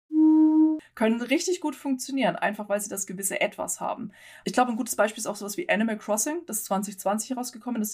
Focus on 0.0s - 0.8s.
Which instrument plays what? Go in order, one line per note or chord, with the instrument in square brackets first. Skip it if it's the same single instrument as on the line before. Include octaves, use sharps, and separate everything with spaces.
[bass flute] D#4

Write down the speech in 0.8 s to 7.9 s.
können richtig gut funktionieren, einfach weil sie das gewisse Etwas haben. Ich glaube, ein gutes Beispiel ist auch sowas wie Animal Crossing, das 2020 herausgekommen ist,